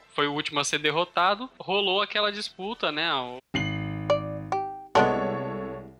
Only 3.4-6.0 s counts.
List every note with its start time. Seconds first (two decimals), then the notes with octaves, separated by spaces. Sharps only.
3.54 G#1 C7 F#7
4.10 D5
4.52 G4
4.95 C2 G#3 B3 D4 A4 C#5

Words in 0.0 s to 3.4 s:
foi o último a ser derrotado, rolou aquela disputa, né?